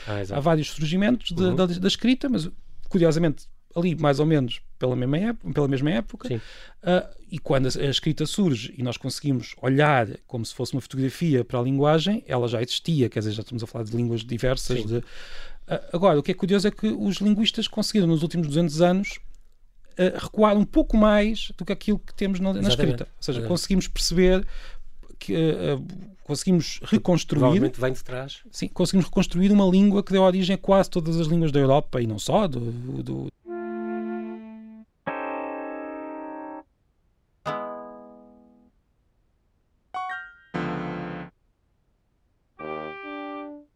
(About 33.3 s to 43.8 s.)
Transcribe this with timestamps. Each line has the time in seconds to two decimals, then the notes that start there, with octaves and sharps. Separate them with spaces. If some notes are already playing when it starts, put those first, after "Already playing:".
33.45 A3 F4
35.07 C#4 D#4 G4 A4 C5
37.46 G#3 B3 E4
39.94 F#5 C#6
40.10 F6 G6 A#6
40.54 C#2 D3 F3 B3
42.60 D#2 G4
43.05 D4